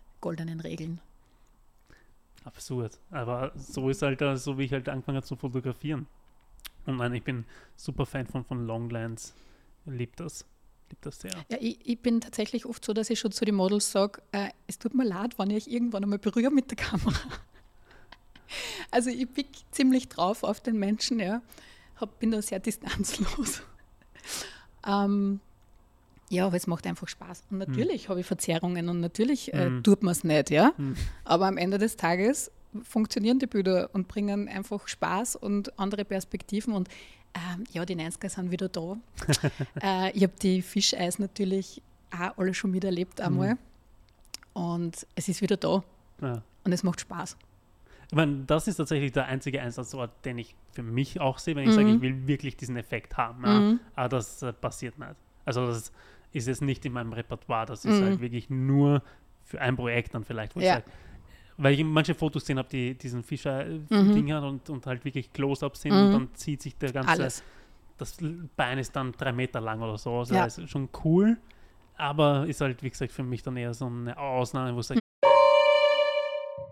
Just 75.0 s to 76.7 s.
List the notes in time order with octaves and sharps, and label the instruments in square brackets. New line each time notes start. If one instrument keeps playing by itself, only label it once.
[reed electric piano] C#5 A#5 C6 [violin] D5